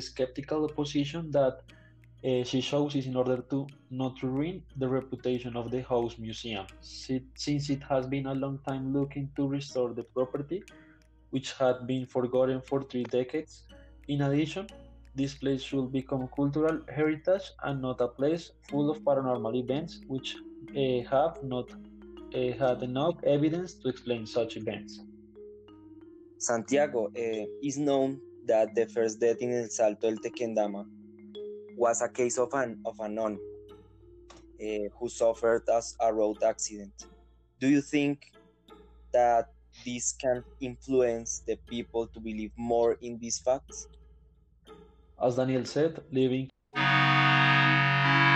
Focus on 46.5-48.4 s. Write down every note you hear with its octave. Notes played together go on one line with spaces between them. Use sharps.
C#3 F#3 B3 D#4
C#4 E4